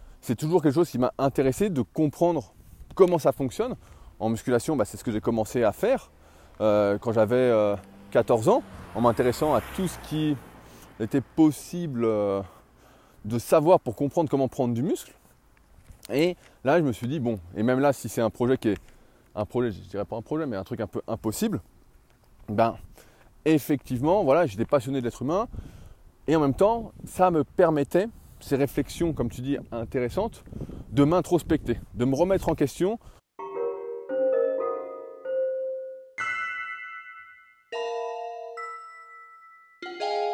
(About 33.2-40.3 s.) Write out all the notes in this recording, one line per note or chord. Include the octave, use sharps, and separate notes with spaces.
G4 F5 A#5 C#6
F4 G4 A#4 C#5 F#5
C#4 C5
A#4 D#5
F4 F#4 A4 F5 F#5
C5
E6 F#6 B6 C7
A#4 E5 F5 A5 B5
E6 B6
F4 F#5
G#4 D#5 F5 G5 G#5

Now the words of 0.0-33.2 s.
c'est toujours quelque chose qui m'a intéressé de comprendre comment ça fonctionne. En musculation, bah, c'est ce que j'ai commencé à faire. Euh, quand j'avais 14 euh, ans, en m'intéressant à tout ce qui était possible euh, de savoir pour comprendre comment prendre du muscle. Et là, je me suis dit, bon, et même là, si c'est un projet qui est un projet, je dirais pas un projet, mais un truc un peu impossible, ben, effectivement, voilà, j'étais passionné de l'être humain, et en même temps, ça me permettait, ces réflexions, comme tu dis, intéressantes, de m'introspecter, de me remettre en question